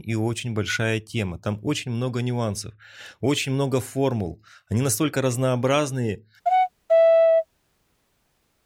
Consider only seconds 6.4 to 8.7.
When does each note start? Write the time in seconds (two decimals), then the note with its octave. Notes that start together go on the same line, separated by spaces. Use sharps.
6.46 F5
6.50 F#5
6.90 E5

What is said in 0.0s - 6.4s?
и очень большая тема. Там очень много нюансов, очень много формул. Они настолько разнообразные.